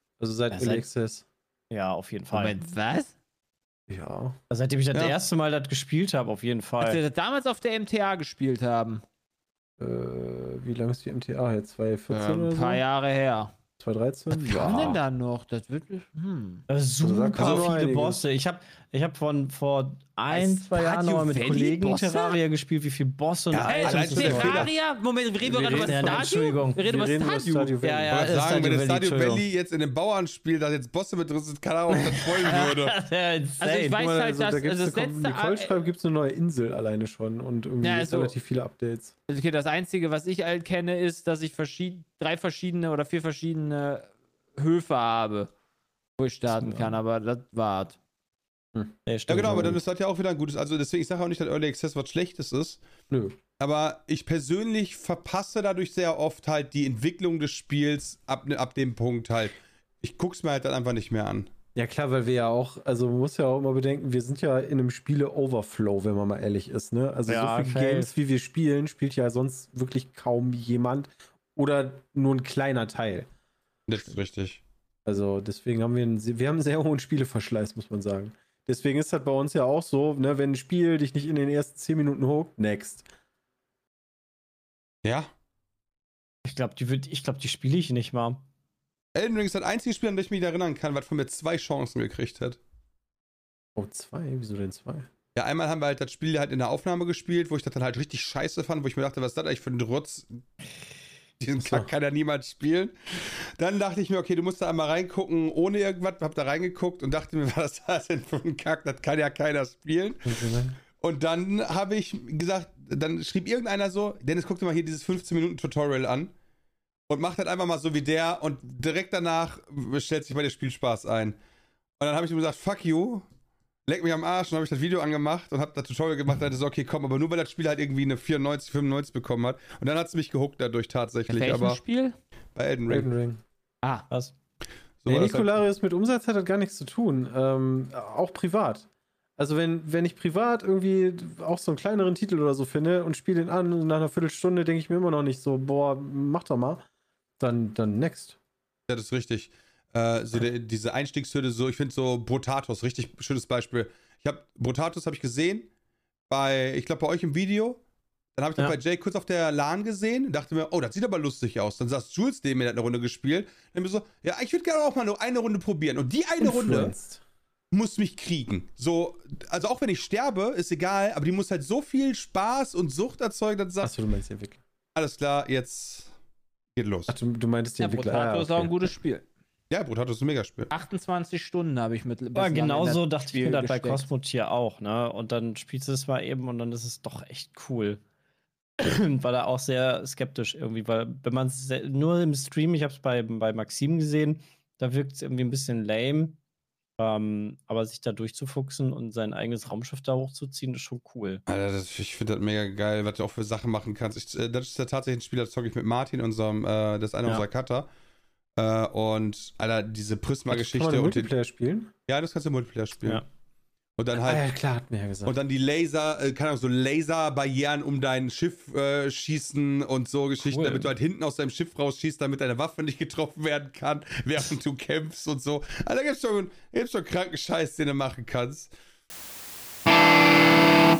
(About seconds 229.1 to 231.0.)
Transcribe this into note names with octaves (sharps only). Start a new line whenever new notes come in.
E3 D4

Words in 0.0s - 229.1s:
also seit Early Access. ja, auf jeden Fall. Moment, was? Ja. Also seitdem ich das Ja. erste Mal das gespielt habe, auf jeden Als Fall. wir das damals auf der MTA gespielt haben. Äh, wie lange ist die MTA jetzt? 2014 Ein oder so? paar Jahre her. 2013? Was kam denn da noch? Das wird. Hm. Äh, Super nur viele einiges. Bosse. Ich habe ich hab von vor ein, zwei Jahren noch mal mit Valley Kollegen Bosse? Terraria gespielt, wie viele Bosse und Ja, Items Terraria? Moment, reden wir Wir gerade über ja, Stardew? Entschuldigung. Wir reden Wir reden über Stardew. Stardew Valley. Ja, ja, Ich sagen, wenn das Entschuldigung. Valley jetzt in dem Bauernspiel, da jetzt Bosse mit drin sind, keine Ahnung, ob das freuen würde. Ja. Also ich weiß halt, also, dass da gibt's also das eine, letzte. Nicole schreibt, gibt es eine neue Insel alleine schon und irgendwie Ja, also- relativ viele Updates. Okay, das Einzige, was ich halt kenne, ist, dass ich drei verschiedene oder vier verschiedene Höfe habe, wo ich starten Ja. kann, aber das war's. Nee, Ja, genau, aber dann ist das ja auch wieder ein gutes. Also deswegen, ich sage auch nicht, dass Early Access was Schlechtes ist. Nö. Aber ich persönlich verpasse dadurch sehr oft halt die Entwicklung des Spiels ab, ab dem Punkt halt. Ich guck's mir halt dann einfach nicht mehr an. Ja, klar, weil wir ja auch, also man muss ja auch immer bedenken, wir sind ja in einem Spiele-Overflow, wenn man mal ehrlich ist, ne? Also Ja, so viele okay. Games, wie wir spielen, spielt ja sonst wirklich kaum jemand oder nur ein kleiner Teil. Das ist richtig. Also deswegen haben wir einen, wir haben einen sehr hohen Spieleverschleiß, muss man sagen. Deswegen ist das bei uns ja auch so, ne, wenn ein Spiel dich nicht in den ersten 10 Minuten hookt, next. Ja. Ich glaube, die, würd- ich glaub, die spiele ich nicht mal. Elden Ring ist das einzige Spiel, an das ich mich erinnern kann, was von mir zwei Chancen gekriegt hat. Oh, zwei? Wieso denn zwei? Ja, einmal haben wir halt das Spiel halt in der Aufnahme gespielt, wo ich das dann halt richtig scheiße fand, wo ich mir dachte, was ist das eigentlich für ein Rotz? Diesen So. Kack kann ja niemand spielen. Dann dachte ich mir, okay, du musst da einmal reingucken, ohne irgendwas. Hab da reingeguckt und dachte mir, was ist das denn für ein Kack? Das kann ja keiner spielen. Und dann habe ich gesagt, dann schrieb irgendeiner so, Dennis, guck dir mal hier dieses 15-Minuten-Tutorial an und macht halt einfach mal so wie der und direkt danach stellt sich bei der Spielspaß ein. Und dann habe ich ihm gesagt, fuck you, leck mich am Arsch und habe ich das Video angemacht und habe das Tutorial gemacht und dachte so, okay, komm, aber nur weil das Spiel halt irgendwie eine 94, 95 bekommen hat. Und dann hat es mich gehuckt dadurch tatsächlich, Welches aber Spiel? bei Elden Ring. Elden Ring. Ah, Was? So nee, das halt. Nicolarius mit Umsatz hat das gar nichts zu tun. Ähm, auch privat. Also wenn, wenn ich privat irgendwie auch so einen kleineren Titel oder so finde und spiele den an und nach einer Viertelstunde denke ich mir immer noch nicht so, boah, mach doch mal. Dann, dann next. Ja, das ist richtig. Äh, so der, diese Einstiegshürde, so, ich finde so Brotatus, richtig schönes Beispiel. Ich habe Brotatus habe ich gesehen bei, ich glaube bei euch im Video. Dann habe ich das Ja. bei Jay kurz auf der LAN gesehen und dachte mir, oh, das sieht aber lustig aus. Dann saß Jules neben mir, eine Runde gespielt. Dann mir so, ja, ich würde gerne auch mal nur eine Runde probieren. Und die eine Runde Influenced. muss mich kriegen. So, also auch wenn ich sterbe, ist egal, aber die muss halt so viel Spaß und Sucht erzeugen, dass du sagst, Achso, du meinst die Entwickler. alles klar, jetzt geht los. Ach, du, du meintest die ja, Entwickler. Ah, ist auch ein okay. gutes Spiel. Ja, Brotatus ist ein Megaspiel. 28 Stunden habe ich mit. In genauso das dachte ich Spiel mir das bei. Cosmotier auch, ne? Und dann spielst du es mal eben und dann ist es doch echt cool. War da auch sehr skeptisch irgendwie, weil wenn man es nur im Stream, ich habe es bei, bei Maxim gesehen, da wirkt es irgendwie ein bisschen lame. Ähm, aber sich da durchzufuchsen und sein eigenes Raumschiff da hochzuziehen, ist schon cool. Alter, das, ich finde das mega geil, was du auch für Sachen machen kannst. Ich, äh, das ist ja tatsächlich ein Spiel, das zocke ich mit Martin, unserem, äh, das ist einer Ja. unserer Cutter. Äh, und, Alter, diese Kann Prisma-Geschichte man und den, Multiplayer spielen? Ja, das kannst du im Multiplayer spielen. Ja. Und dann Ah, halt. ja, klar, hat mir ja gesagt. Und dann die Laser, äh, keine Ahnung, so Laserbarrieren um dein Schiff äh, schießen und so Geschichten, Cool. damit du halt hinten aus deinem Schiff rausschießt, damit deine Waffe nicht getroffen werden kann, während du kämpfst und so. Also da gibt's schon, gibt's schon kranken Scheiß, den du machen kannst.